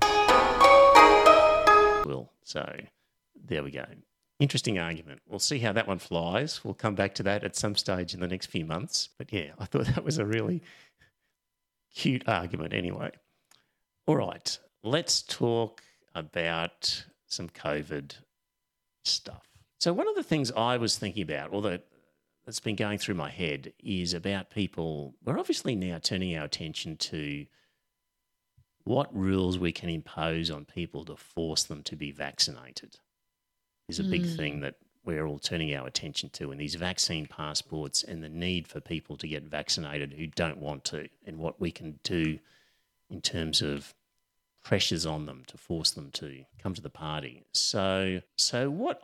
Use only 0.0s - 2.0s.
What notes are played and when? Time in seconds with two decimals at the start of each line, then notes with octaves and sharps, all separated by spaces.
0.02 G#4
0.28 C3 A3 B3
0.61 C#5 G5 C#6
0.95 D#4 G4 G#4 A#4
1.26 D#5 E5
1.67 G#4